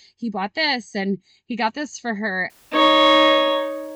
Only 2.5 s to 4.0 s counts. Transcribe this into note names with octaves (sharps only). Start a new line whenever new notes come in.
D#4 C#5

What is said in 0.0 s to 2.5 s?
he bought this and he got this for her.